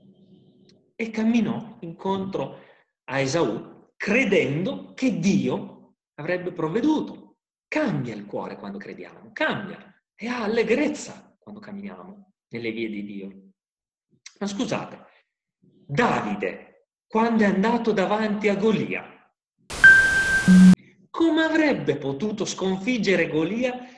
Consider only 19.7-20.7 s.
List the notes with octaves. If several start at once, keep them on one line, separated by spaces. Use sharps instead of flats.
G6
F#3